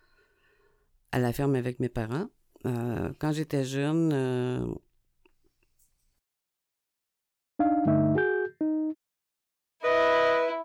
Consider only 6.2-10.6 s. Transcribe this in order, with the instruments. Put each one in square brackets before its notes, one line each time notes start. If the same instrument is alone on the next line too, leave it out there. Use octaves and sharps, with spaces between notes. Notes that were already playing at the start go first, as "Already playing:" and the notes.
[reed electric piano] D4 D#4 F5
G2 D3 A3 D#4 E5
F#4 G#4 G6
D#4
[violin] E4 [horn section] B4 [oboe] D#5